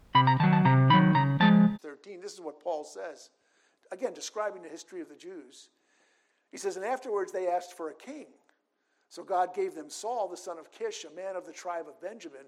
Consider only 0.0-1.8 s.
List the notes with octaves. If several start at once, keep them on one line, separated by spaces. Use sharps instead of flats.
C3 B5
A#5
D#3 F#3 A5
A5
C3 A#5
D#3 F#3 B5
C#3 A#5
F3 G#3 A5